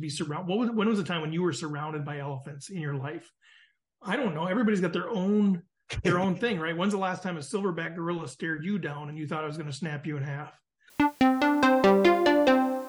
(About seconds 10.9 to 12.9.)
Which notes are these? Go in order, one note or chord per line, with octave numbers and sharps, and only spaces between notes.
D4
C4
D4
C4 C5
G3 G4
F4 F5
D4 D5
C4 C5